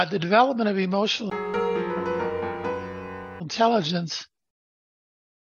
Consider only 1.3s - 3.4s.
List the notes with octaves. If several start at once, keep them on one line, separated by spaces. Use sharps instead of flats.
F#3 G#4
F#3 A#4
F3
B4
F#2
B4
F2 A#4
F2
F#2 B4